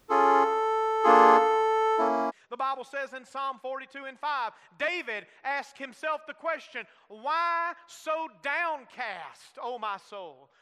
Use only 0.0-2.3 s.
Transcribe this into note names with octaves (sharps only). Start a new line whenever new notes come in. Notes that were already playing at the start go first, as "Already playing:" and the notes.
C#4 F4 G#4 A4
A#3 D4 F4 G#4
A#3 C#4 E4